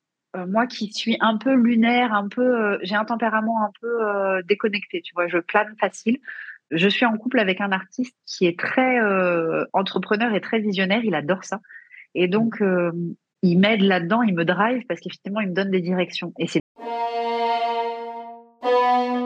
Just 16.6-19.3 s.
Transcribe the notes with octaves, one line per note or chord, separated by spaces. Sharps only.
A#3
B3